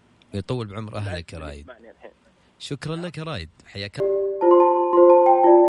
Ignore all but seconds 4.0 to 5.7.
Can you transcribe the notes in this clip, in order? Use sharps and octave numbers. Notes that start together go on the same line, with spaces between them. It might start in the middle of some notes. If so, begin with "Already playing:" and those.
Already playing: G4 D5
F4 C5 A5
C6
A5
F4 C5 C6
A5
G5
F4 D5 A5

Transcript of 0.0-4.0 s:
يطول بعمر أهلك يا رايد. شكرا لك يا رايد. حياك